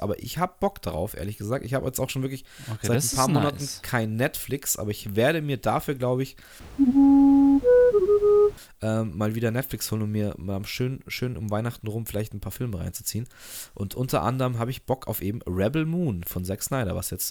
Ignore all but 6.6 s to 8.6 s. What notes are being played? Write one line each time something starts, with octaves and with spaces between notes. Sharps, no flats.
C#4
B3
C#4
B4
G#4
F#4
G#4
G#4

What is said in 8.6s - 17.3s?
ähm, mal wieder Netflix holen, um mir mal schön, schön um Weihnachten rum vielleicht ein paar Filme reinzuziehen. Und unter anderem habe ich Bock auf eben Rebel Moon von Zack Snyder, was jetzt